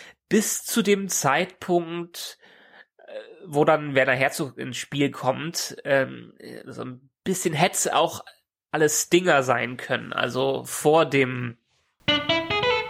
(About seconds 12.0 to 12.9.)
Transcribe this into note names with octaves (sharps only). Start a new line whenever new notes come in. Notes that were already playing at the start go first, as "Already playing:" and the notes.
D4
E4
G#4
B4
A4